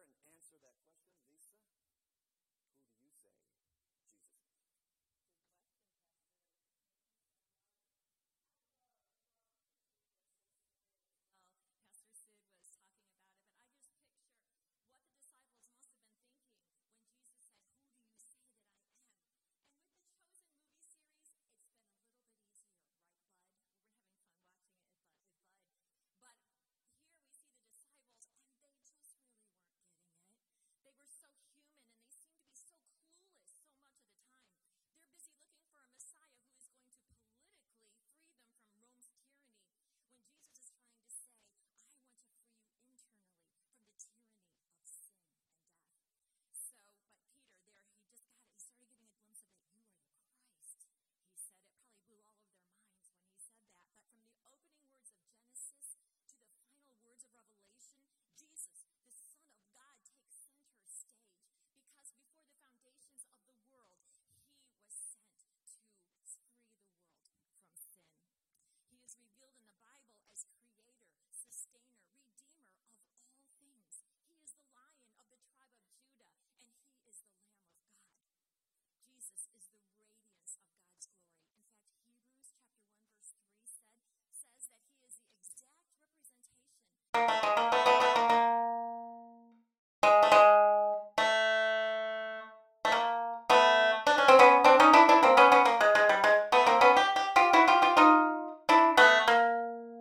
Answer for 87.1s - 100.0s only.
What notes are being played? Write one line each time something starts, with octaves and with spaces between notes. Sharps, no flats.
A#3
A3
G#3
A#3
A3 B3
A3 B3
A3 B3
A#3
A#3
G#3
A3
G#3
A3
A3
A#3
A3 B3
D4
C#4
C4
B3 C#4
C4 D4
C#4 D#4
D4 E4
D4 E4
A#3 C4
B3 C#4
B3 C#4
A#3
G#3
G#3
G3
G#3
A3 B3
A#3 C4
B3 C#4
G4
G4
F4 G4
E4 F#4
F4 G4
F4 G4
D#4 F4
D4 E4
A3 B3
A#3